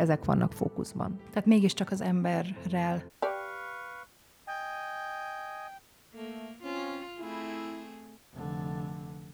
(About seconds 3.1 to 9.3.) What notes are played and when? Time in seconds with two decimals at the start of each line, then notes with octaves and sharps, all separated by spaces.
3.22 G4 B4 D5 F5 C#6
4.47 D#5 G5 G#5
6.14 A3 A#3
6.63 C4 C#4 F4
7.19 A3 C4 E4 G#4
8.33 F1 D3